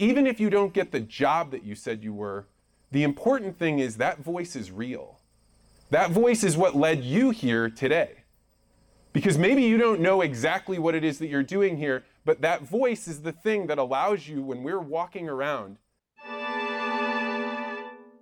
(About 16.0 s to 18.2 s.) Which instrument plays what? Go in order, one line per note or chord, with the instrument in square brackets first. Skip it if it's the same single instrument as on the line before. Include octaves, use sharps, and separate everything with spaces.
[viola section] A#3 B3 G#4 B4 D5 A5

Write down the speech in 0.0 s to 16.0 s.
even if you don't get the job that you said you were, the important thing is that voice is real. That voice is what led you here today. Because maybe you don't know exactly what it is that you're doing here, but that voice is the thing that allows you, when we're walking around